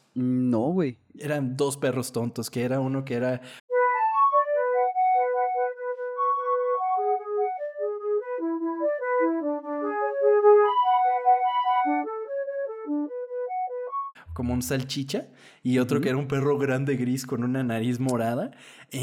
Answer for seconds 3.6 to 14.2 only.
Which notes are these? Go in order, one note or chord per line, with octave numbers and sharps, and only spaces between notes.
B4
A5
C#6
D5
B4
F#5
F#5
B4
F#5
B4
B4
B4
C#6
B4
C#6
F#5
G#4
G#4
F#5
D5
G#4
G#4
B4
E4
E4
D5
B4
E4
D4
D4
G#4
C#5
G#4
G#4
B5
F#5
B4
F#5
B5
F#5
D4
A4
C#5
C#5
A4
D4
B4
B4
F#5
B4
C#6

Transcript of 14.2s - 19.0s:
como un salchicha y otro que era un perro grande gris con una nariz morada.